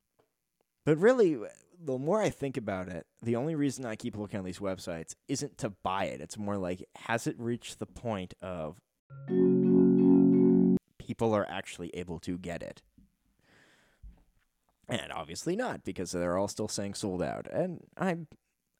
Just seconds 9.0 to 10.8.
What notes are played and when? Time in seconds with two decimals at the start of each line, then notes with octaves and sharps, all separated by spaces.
9.10 C#3
9.28 F#3 A#3 C#4 F#4
9.46 C#3
9.63 F#3 A#3 C#4 F#4
9.80 C#3
9.97 F#3 A#3 C#4 F#4
10.15 C#3
10.33 F#3 A#3 C#4 F#4
10.50 F#3